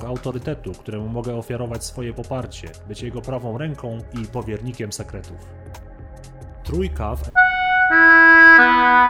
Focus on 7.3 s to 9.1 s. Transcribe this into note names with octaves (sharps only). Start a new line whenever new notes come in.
F#5
E4
B3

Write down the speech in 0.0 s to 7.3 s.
autorytetu, któremu mogę ofiarować swoje poparcie, być jego prawą ręką i powiernikiem sekretów. Trójka w